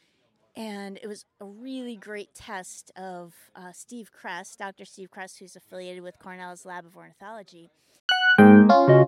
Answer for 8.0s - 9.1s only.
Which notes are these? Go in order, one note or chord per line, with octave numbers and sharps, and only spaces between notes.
F#5 F#6
G#2 G#3 A#3 G5
C#4 F4
C#3 F#4 D#5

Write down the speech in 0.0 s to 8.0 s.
And it was a really great test of uh, Steve Kress, Dr. Steve Kress, who's affiliated with Cornell's Lab of Ornithology.